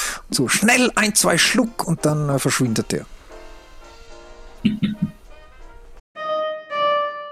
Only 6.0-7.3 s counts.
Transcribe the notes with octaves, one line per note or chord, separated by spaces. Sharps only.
D#5
D5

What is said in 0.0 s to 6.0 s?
So schnell ein, zwei Schluck und dann äh, verschwindet er.